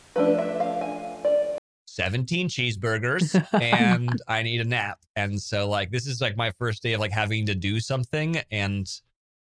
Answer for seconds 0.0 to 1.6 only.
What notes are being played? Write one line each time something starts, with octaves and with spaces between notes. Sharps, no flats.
F3 A3 D4 B4
E5
F5
G#5
D5